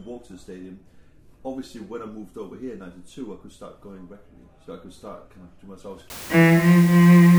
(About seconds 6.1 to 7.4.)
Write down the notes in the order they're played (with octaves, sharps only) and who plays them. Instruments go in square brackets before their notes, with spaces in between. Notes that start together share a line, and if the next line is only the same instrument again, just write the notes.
[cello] E3
F3
F3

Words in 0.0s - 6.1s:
walk to the stadium. Obviously, when I moved over here in '92, I could start going regularly, so I could start kind of doing myself.